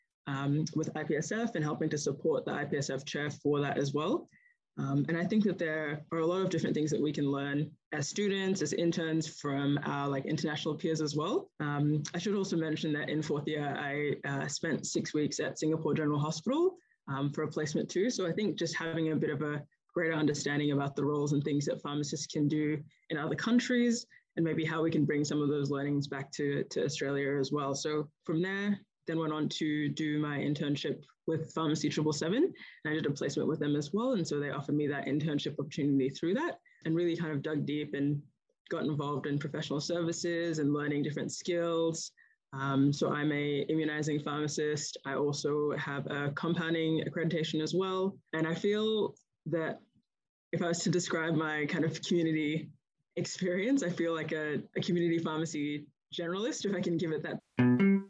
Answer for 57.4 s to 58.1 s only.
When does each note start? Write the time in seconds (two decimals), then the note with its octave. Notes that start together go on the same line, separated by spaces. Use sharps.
57.59 B2
57.80 G3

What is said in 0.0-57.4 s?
um, with IPSF and helping to support the IPSF chair for that as well. Um, and I think that there are a lot of different things that we can learn as students, as interns from our like international peers as well. Um, I should also mention that in fourth year, I uh, spent six weeks at Singapore General Hospital um, for a placement too. So I think just having a bit of a greater understanding about the roles and things that pharmacists can do in other countries and maybe how we can bring some of those learnings back to, to Australia as well. So from there, then went on to do my internship with Pharmacy 777 and I did a placement with them as well. And so they offered me that internship opportunity through that and really kind of dug deep and got involved in professional services and learning different skills. Um, so I'm a immunizing pharmacist. I also have a compounding accreditation as well. And I feel that if I was to describe my kind of community experience, I feel like a, a community pharmacy generalist, if I can give it that